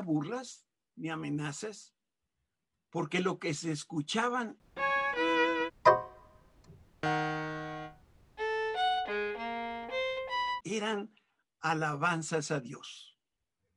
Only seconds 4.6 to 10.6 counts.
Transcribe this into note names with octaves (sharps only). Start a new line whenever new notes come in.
C#5 G#5
E4 B4
F#4 C5 D#5 B5
D#3 F#5
A4
F#5
G#3
A#3
C5
B5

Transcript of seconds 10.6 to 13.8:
eran alabanzas a Dios.